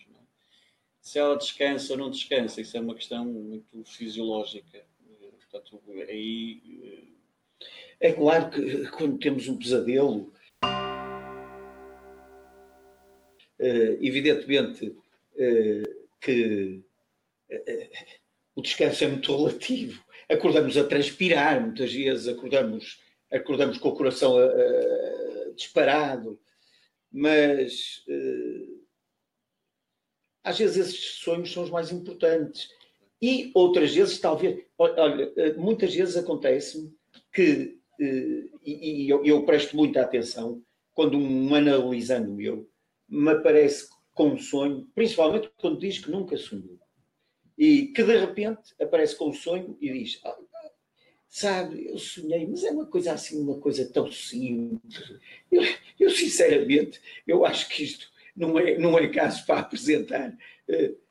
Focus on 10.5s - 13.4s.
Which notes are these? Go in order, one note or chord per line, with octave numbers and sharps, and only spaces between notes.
C2 C6 D6 F7